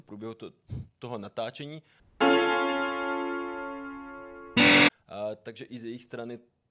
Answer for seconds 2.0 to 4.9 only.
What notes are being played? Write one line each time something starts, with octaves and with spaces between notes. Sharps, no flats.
C#4 F4 A4
B3 D4 F7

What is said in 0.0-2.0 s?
v průběhu to, toho natáčení,